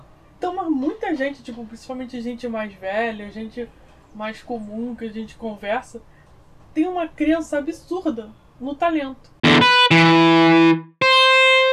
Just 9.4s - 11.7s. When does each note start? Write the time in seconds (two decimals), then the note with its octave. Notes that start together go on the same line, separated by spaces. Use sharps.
9.44 E2 D3
9.61 B4
9.91 E3
11.02 C5